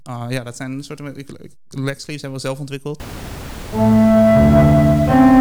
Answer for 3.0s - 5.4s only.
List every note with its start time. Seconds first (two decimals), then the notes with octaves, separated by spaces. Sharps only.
3.73 A2 A3 E5
4.31 F1 D2
5.07 C4 C#4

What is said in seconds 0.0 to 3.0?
Uh, ja, dat zijn soorten met leg sleeves hebben we zelf ontwikkeld.